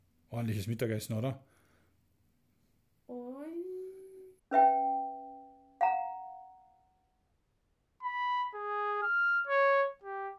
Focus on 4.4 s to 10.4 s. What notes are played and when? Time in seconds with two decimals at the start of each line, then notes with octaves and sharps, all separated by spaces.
4.51 C#4 B4 E5 G5
5.81 F5 F#5 A#5
8.03 B5
8.54 G#4
9.02 F6
9.47 C#5
10.04 G4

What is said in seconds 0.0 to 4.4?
Ordentliches Mittagessen, oder? Und.